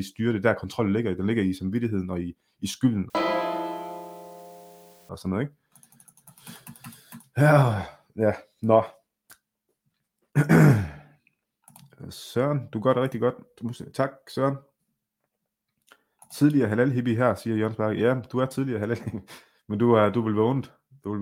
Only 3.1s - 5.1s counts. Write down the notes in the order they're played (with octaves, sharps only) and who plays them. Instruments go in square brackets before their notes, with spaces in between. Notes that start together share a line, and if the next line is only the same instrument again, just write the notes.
[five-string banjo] F3 G#3 E4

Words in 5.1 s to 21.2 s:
og sådan noget, ikke? Ja, ja, nå. Søren, du gør det rigtig godt. Du må, tak, Søren. Tidligere halal hippie her, siger Jørgens Berg. Ja, du er tidligere halal men du er, du vil vågne. Du vil